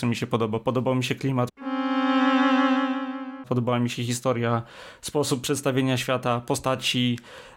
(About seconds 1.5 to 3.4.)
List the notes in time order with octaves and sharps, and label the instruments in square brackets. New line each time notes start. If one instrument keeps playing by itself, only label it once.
[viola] C4 C#4